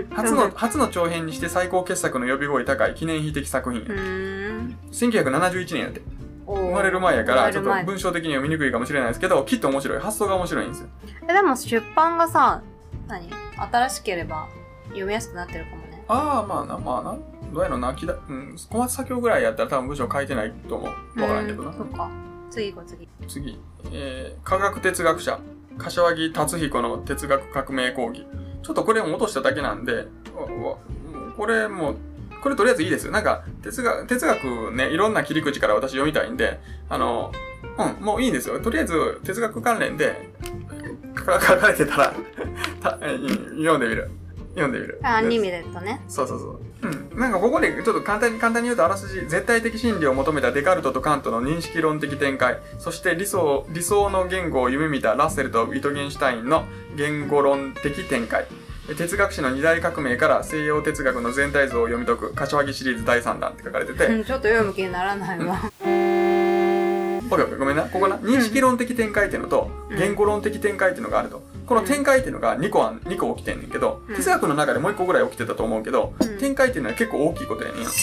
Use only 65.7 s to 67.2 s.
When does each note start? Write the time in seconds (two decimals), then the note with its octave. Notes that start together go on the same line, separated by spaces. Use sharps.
65.82 G3 F4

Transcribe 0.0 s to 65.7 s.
初の、初の長編にして最高傑作の呼び声高い記念碑的作品う。ーん。1971年やって。生生まれる前やから、ちょっと前文章的に読みにくいかもしれないですけど、きっと面白い。発想が面白いんですよ。え、でも出版がさ、何？新しければ読みやすくなってるかもね。ああ、まあな、まあな。どうやろな、木田、うん、小松左京ぐらいやったら多分文章書いてないと思う。わからんけどなう。そっか。次行こう次。次、えー、科学哲学者、柏木達彦の哲学革命講義。ちょっとこれも落としただけなんで、これも、これとりあえずいいです。なんか、哲学、哲学ね、いろんな切り口から私読みたいんで、あの、うん、もういいんですよ。とりあえず、哲学関連で、か書かれてたら、た読んでみる。読んでみる。アンリミテッドね。そうそうそう。うん。なんかここでちょっと簡単に簡単に言うとあらすじ、絶対的真理を求めたデカルトとカントの認識論的転回、そして理想、理想の言語を夢見たラッセルとウィトゲンシュタインの言語論的転回。哲学史の二大革命から西洋哲学の全体像を読み解く、柏木シリーズ第3弾って書かれてて、うん、ちょっと読む気にならないわ。